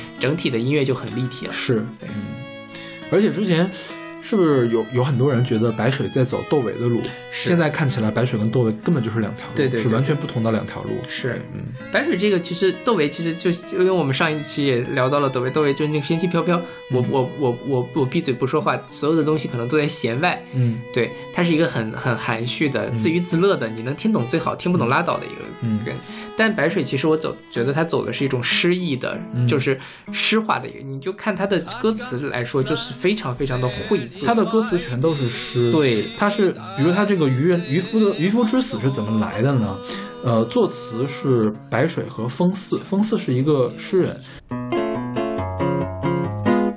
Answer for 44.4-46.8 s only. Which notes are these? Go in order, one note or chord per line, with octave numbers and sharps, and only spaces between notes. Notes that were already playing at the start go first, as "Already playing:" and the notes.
B2
A3 C#4 F4
B2
A3 C#4 F4
F#2
C#3 F3
F#2
C#3 F3
G#2
G#3 B3 F4 G#4